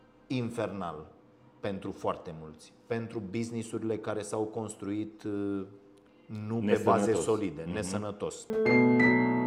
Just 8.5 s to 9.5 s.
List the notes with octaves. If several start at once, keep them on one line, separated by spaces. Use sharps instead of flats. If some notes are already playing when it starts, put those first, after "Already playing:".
Already playing: A3
B2 C7
F#3 B6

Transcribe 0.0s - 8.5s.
infernal pentru foarte mulți. Pentru businessurile care s-au construit uh, nu pe Nesănătos. baze solide, nesănătos.